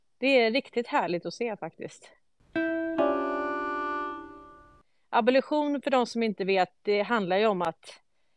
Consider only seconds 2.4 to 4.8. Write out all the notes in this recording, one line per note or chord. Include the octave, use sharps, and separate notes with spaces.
E4 G6
C#4 D4 E4 F4 G4 D5 E5 G#5